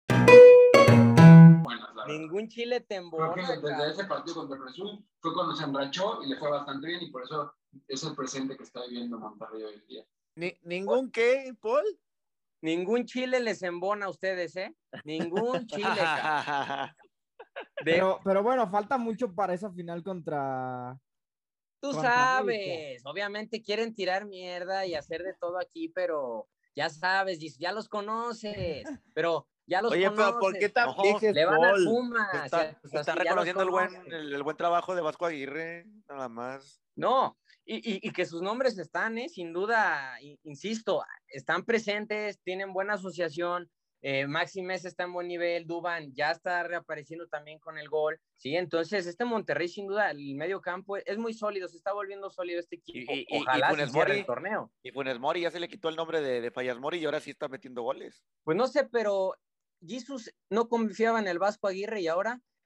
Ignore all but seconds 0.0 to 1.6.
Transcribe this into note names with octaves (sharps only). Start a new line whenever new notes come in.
B1
B4
C#5
A#2
E3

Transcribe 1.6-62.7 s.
buenas. Ningún Chile te Creo embona. que desde ese partido contra Azul fue cuando se enrachó y le fue bastante bien y por eso es el presente que está viviendo Monterrey hoy en día. Ni- ¿Ningún qué, Paul? Ningún Chile les embona a ustedes, ¿eh? Ningún Chile. Pero, pero bueno, falta mucho para esa final contra. Tú Contra sabes, obviamente quieren tirar mierda y hacer de todo aquí, pero ya sabes, ya los conoces, pero ya los Oye, conoces. pero ¿por qué tan No, Le van a? Pumas. Está, o sea, reconociendo el buen, el buen trabajo de Vasco Aguirre, nada más. No, y, y- y que sus nombres están, ¿eh? sin duda, insisto, están presentes, tienen buena asociación. Eh, Maxi Mesa está en buen nivel, Duban ya está reapareciendo también con el gol, ¿sí? Entonces, este Monterrey, sin duda, el medio campo es muy sólido, se está volviendo sólido este equipo. Y- Ojalá se Mori. el torneo. Y Funes Mori ya se le quitó el nombre de, de Fallas Mori y ahora sí está metiendo goles. Pues no sé, pero Jesus no confiaba en el Vasco Aguirre y ahora